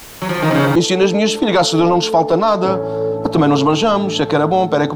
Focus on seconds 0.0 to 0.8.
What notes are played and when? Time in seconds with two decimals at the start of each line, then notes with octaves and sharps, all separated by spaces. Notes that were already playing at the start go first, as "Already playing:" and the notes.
0.22 F#3
0.29 F3
0.42 D#3
0.51 C3
0.55 C#3